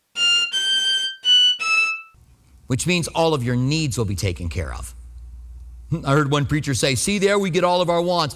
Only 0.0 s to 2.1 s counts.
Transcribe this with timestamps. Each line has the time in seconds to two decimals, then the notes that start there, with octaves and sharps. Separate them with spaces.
0.17 F6
0.53 G6
1.25 F#6
1.61 E6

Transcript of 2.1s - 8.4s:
which means all of your needs will be taken care of. Hmm, I heard one preacher say, See, there we get all of our wants.